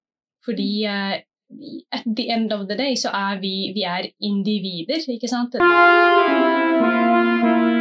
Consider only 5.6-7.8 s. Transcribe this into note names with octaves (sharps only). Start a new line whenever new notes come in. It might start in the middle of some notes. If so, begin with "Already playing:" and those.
Already playing: F4
G#4
G4
G#4
G4
E4 G4
C#4
C4
A#3 F4
F4
A#3 E4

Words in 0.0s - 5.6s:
Fordi uh, at the end of the day så er vi, vi er individer, ikke sant.